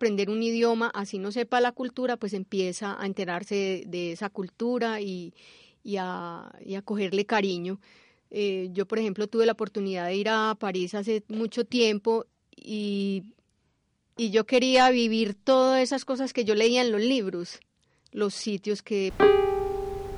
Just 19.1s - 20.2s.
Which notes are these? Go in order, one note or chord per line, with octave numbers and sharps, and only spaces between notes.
G4 G#4